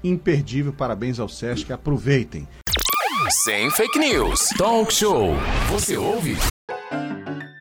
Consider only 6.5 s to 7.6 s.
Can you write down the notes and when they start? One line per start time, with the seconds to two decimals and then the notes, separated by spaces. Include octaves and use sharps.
6.69 G#4 B4 C5 F#5 A5
6.91 D3 C4 D4 F5 G6
7.10 G2
7.26 D3 C#4 F#4
7.40 A6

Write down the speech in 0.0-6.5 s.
Imperdível, parabéns ao Sesc, aproveitem. Sem fake news. Talk show. Você ouve?